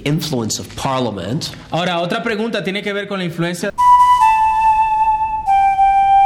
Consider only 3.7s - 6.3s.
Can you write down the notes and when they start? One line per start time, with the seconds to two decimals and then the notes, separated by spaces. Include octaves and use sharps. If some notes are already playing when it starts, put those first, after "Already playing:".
3.78 B5
3.99 B5
4.20 A5
5.47 G5
5.78 G5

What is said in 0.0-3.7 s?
influence of Parliament. Ahora, otra pregunta tiene que ver con la influencia